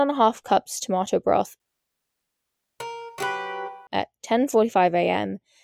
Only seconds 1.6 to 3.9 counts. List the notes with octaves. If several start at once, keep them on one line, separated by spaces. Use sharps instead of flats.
A#4
F#3 G4 B4